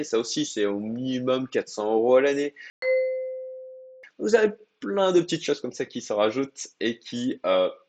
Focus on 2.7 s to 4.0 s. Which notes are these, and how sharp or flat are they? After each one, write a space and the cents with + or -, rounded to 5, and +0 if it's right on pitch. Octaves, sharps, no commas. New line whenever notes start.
C5 -20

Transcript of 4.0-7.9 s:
Vous avez plein de petites choses comme ça qui se rajoutent et qui euh,